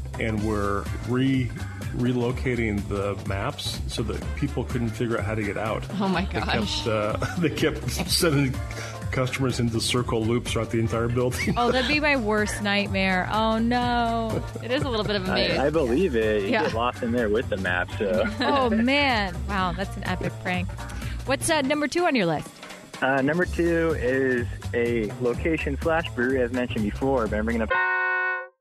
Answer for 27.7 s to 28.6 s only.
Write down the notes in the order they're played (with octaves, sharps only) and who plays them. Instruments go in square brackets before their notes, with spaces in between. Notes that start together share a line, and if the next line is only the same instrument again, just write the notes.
[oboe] F#4 [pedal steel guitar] C5 A#5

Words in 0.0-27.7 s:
and were re relocating the maps so that people couldn't figure out how to get out. Oh my gosh! They kept, uh, they kept sending customers into circle loops throughout the entire building. oh, that'd be my worst nightmare. Oh no! It is a little bit of a maze. I, I believe it. You yeah. get lost in there with the map. So. oh man! Wow, that's an epic prank. What's uh, number two on your list? Uh, number two is a location slash brewery I've mentioned before, but I'm bringing up